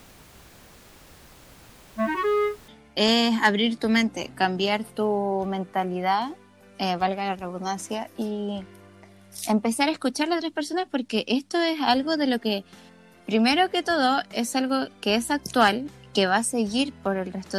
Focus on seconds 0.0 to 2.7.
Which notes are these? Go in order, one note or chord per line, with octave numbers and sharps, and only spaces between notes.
A3
D#4
F#4
G#4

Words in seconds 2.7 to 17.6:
Es abrir tu mente, cambiar tu mentalidad eh, valga la redundancia, y empezar a escuchar a otras personas porque esto es algo de lo que, primero que todo, es algo que es actual, que va a seguir por el resto